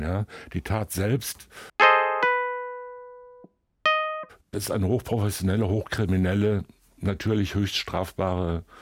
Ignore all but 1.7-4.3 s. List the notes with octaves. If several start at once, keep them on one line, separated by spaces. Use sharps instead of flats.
G#4 A4 C5 D#5
B4
D#5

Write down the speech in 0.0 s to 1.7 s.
Ja. Die Tat selbst